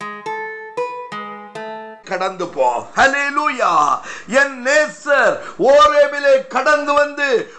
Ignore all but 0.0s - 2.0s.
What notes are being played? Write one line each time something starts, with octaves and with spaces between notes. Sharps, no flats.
G#3
A4
B4
G#3
A3